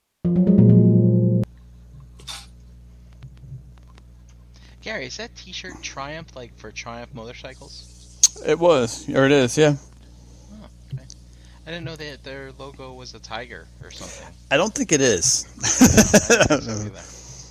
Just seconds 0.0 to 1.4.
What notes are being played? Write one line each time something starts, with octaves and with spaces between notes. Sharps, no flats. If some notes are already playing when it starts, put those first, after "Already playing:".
F3
F#3
G#3
A#2
F3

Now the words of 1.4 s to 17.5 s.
Gary, is that T-shirt Triumph like for Triumph motorcycles? It was, or it is, yeah. Okay. I didn't know that their logo was a tiger or something. I don't think it is. I didn't know either.